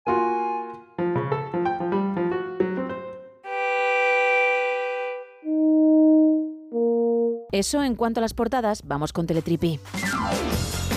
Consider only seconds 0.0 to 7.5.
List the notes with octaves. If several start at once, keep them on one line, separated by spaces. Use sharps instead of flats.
A#3 F4 F#4 G#5
F3
C#3
A4
F3
G5
F3
G3
F3
F#4
F#3
C4
C5
G4 B4
D#4
A#3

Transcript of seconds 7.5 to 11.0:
Eso en cuanto a las portadas, vamos con Teletripi.